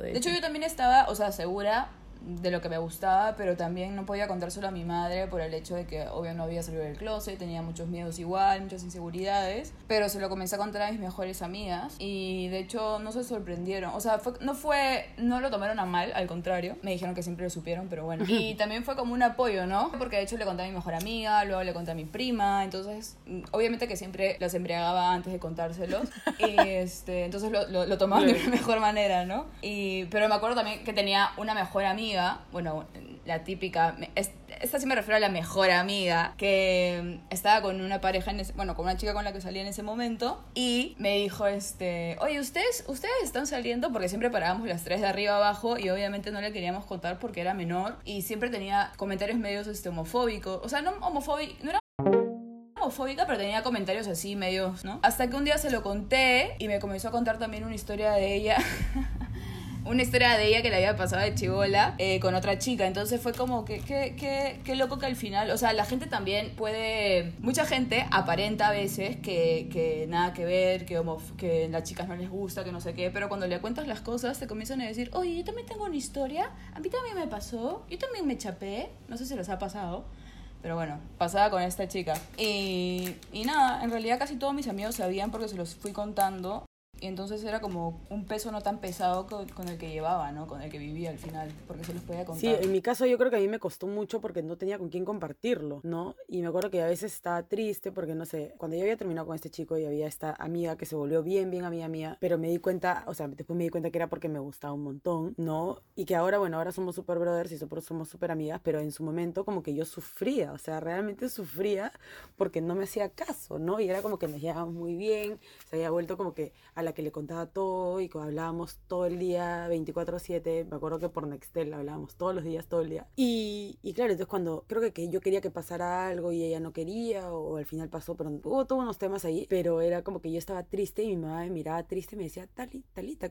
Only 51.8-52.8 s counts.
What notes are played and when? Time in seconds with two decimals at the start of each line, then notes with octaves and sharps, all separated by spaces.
51.99 C#3
52.06 G3
52.13 A#3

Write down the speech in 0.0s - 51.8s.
De, De hecho, yo también estaba, o sea, segura de lo que me gustaba, pero también no podía contárselo a mi madre por el hecho de que, obvio, no había salido del closet, tenía muchos miedos igual, muchas inseguridades, pero se lo comencé a contar a mis mejores amigas y de hecho no se sorprendieron, o sea, fue- no fue, no lo tomaron a mal, al contrario, me dijeron que siempre lo supieron, pero bueno. Y también fue como un apoyo, ¿no? Porque de hecho le conté a mi mejor amiga, luego le conté a mi prima, entonces, mm, obviamente que siempre las embriagaba antes de contárselos y este, entonces lo, lo, lo tomaban de la mejor manera, ¿no? Y, pero me acuerdo también que tenía una mejor amiga, bueno, la típica, esta sí me refiero a la mejor amiga, que mm, estaba con una pareja, bueno, con una chica con la que salía en ese momento, y me dijo, este, oye, ¿ustedes, ustedes están saliendo? Porque siempre parábamos las tres de arriba abajo y obviamente no le queríamos contar porque era menor y siempre tenía comentarios medios este, homofóbicos, o sea, no homofóbica, no era